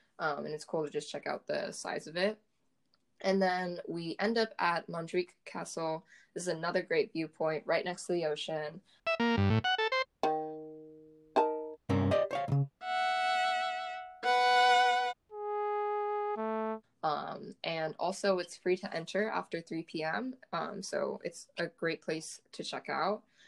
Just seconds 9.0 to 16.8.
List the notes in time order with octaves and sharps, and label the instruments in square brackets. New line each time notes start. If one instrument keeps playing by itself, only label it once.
[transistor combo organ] E5
A#3
G2
A2
F#5
A4
C5
[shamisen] D#3
D#4 A#4 A5
[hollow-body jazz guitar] G2 C3 C4 C#4 A#4
G4 C5 D5 D#5
C5 C#5 F5
B1 C#3
[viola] E5 F#5
B4 F#5
[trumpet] G#4
A3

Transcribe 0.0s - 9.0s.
um, and it's cool to just check out the size of it. And then we end up at Montjuic Castle. This is another great viewpoint right next to the ocean.